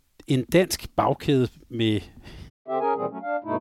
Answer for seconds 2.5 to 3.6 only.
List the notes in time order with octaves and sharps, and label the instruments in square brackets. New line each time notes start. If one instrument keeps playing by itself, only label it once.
[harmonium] D3 C4 G4 E5
C#4 G#4 A#4 G#5
A#2 D#3 E3 G3 C4 G#4
F#3 A3 C#4
D4 F5
G2 B2 A3 D#4 E4